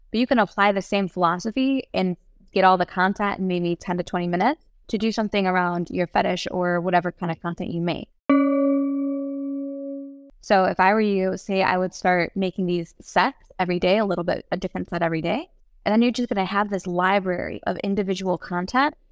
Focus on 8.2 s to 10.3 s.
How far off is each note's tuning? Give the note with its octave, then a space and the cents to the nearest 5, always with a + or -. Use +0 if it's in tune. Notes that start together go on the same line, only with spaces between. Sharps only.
C#4 +0 C#5 +0